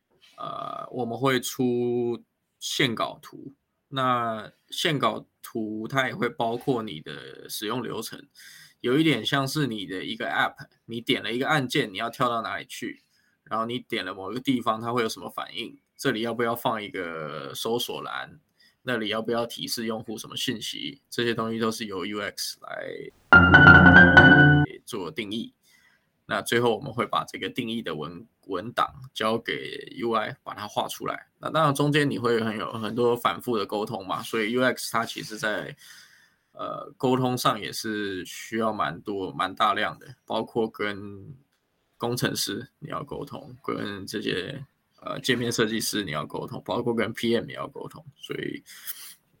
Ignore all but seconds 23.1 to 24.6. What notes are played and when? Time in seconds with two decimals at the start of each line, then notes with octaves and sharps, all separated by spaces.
23.33 F2 F6
23.49 D3
23.54 F#6
23.64 F2 F6
23.74 F#6
23.80 F2
23.86 F#6
23.95 F2 G6
24.11 D3
24.17 F#6
24.28 D3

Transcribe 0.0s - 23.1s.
呃，我们会出线稿图，那线稿图它也会包括你的使用流程，有一点像是你的一个 app，你点了一个按键，你要跳到哪里去，然后你点了某一个地方，它会有什么反应？这里要不要放一个搜索栏？那里要不要提示用户什么信息？这些东西都是由 UX 来